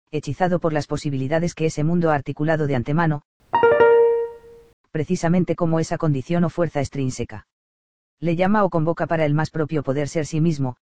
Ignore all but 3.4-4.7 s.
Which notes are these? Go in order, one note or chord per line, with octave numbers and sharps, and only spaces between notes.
A#5
A#4
D5
A#4